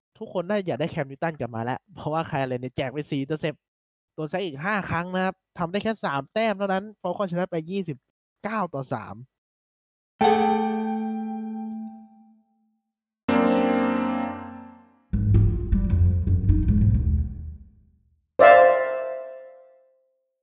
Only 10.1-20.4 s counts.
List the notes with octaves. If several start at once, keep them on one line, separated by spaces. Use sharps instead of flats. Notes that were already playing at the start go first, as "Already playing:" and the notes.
A3 G#4 A4 F#5 G5
F#2 A#3 C4 D4
G#1
F4
G3
F2
F#2
D#4
G#2
B1
D#2
C5 D5 E5 F5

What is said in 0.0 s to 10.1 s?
ทุกคนน่าอยากได้ Cam Newton กลับมาแล้ว เพราะว่า Kyle Allen เนี่ยแจกไปสี่ตัวเซฟ ตัวไซอีกห้าครั้งนะครับทำได้แค่สามแต้มเท่านั้น Falcon ชนะไปยี่สิบ เก้าต่อสาม